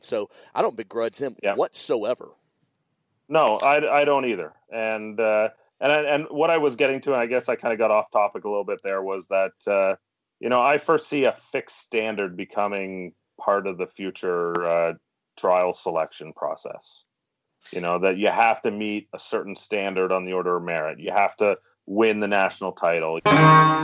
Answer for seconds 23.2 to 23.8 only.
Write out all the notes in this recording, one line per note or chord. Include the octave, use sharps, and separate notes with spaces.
G#3
F#2
D#3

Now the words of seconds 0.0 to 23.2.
So I don't begrudge them yeah. whatsoever. No, I, I don't either. And uh, and and what I was getting to, and I guess I kind of got off topic a little bit there, was that uh, you know I foresee a fixed standard becoming part of the future uh, trial selection process. You know that you have to meet a certain standard on the order of merit. You have to win the national title.